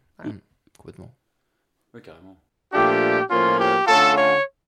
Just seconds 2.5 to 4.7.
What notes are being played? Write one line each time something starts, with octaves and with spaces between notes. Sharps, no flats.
A#2 F3 A3 D4 F4 G4
A2 F3 A#3 C#4 F4
G4
D3 A3 C#4 F4 A4
C#5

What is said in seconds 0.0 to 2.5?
Voilà. Mm, complètement. Ouais, carrément.